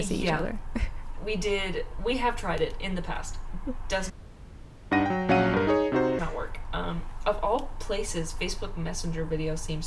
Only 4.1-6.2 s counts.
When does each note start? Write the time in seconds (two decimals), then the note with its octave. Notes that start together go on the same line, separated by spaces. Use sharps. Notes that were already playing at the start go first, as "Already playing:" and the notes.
4.91 G2 D4 D#4 F#5 A#6 D#7
5.06 F#3 G5
5.29 A#1 F#3 C#4 F5 F#5 D#7
5.53 G2 A#4
5.67 D#4 G#4 C#5
5.92 C3 D#4 F#4 C5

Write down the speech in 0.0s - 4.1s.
see each other. we did we have tried it in the past does